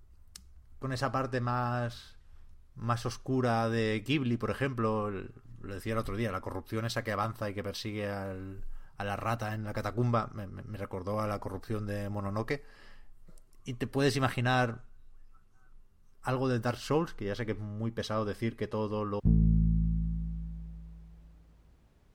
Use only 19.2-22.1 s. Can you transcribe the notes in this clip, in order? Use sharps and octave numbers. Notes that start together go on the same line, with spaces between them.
A1 A2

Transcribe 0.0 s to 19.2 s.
con esa parte más. más oscura de Ghibli, por ejemplo. Lo decía el otro día, la corrupción esa que avanza y que persigue al, a la rata en la catacumba. Me- me recordó a la corrupción de Mononoke. Y te puedes imaginar algo de Dark Souls, que ya sé que es muy pesado decir que todo lo